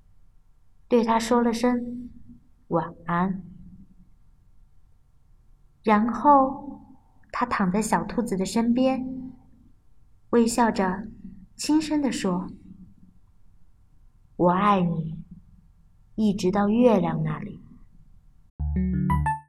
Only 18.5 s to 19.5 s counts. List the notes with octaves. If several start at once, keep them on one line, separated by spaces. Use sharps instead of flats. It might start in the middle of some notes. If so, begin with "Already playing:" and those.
D2
F#3
D3
D2 B5
A5